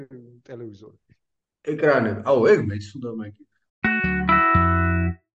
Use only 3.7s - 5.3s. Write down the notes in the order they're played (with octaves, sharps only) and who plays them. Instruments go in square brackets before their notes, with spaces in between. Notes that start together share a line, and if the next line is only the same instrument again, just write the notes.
[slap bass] A3 [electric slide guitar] F#4
[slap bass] D2 F#3
[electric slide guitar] E4 F#4
[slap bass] F2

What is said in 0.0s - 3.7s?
ტელევიზორი. ეკრანები. აუ, ეგ მეც უნდა მეკითხა.